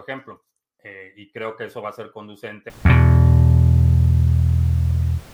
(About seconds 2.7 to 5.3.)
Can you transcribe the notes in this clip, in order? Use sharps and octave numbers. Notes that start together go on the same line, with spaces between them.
E2 B2